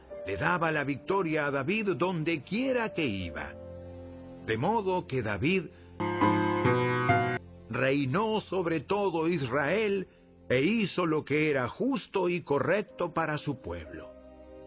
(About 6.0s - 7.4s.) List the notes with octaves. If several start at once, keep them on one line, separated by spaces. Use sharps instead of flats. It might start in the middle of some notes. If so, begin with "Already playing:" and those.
Already playing: G#2 F3 C6
G#2 F3 B5
B2
B2 F5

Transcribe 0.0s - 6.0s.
le daba la victoria a David donde quiera que iba. De modo que David